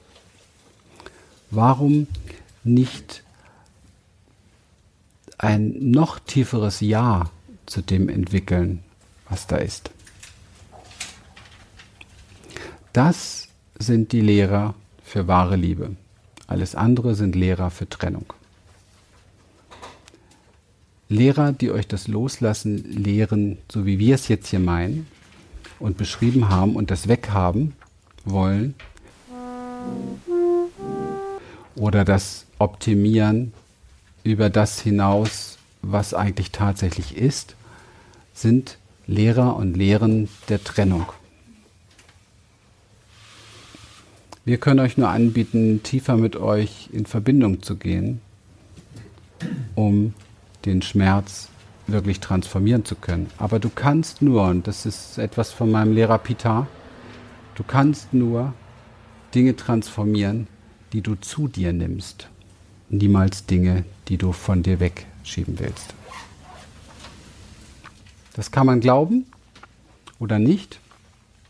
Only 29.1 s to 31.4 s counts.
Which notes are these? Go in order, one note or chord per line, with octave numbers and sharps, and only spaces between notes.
B3
C2 B2 G3 A#3
F4
C#2 C3 D#3 G3 A#3 G4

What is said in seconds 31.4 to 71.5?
oder das Optimieren über das hinaus, was eigentlich tatsächlich ist, sind Lehrer und Lehren der Trennung. Wir können euch nur anbieten, tiefer mit euch in Verbindung zu gehen, um den Schmerz wirklich transformieren zu können. Aber du kannst nur, und das ist etwas von meinem Lehrer Pita, du kannst nur Dinge transformieren, die du zu dir nimmst niemals Dinge, die du von dir wegschieben willst. Das kann man glauben oder nicht.